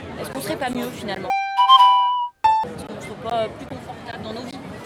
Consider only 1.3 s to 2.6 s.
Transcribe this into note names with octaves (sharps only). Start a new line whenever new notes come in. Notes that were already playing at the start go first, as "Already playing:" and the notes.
Already playing: G5
B5
C6
B5
A5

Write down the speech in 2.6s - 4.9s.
Est-ce qu'on ne serait pas plus confortable dans nos vies?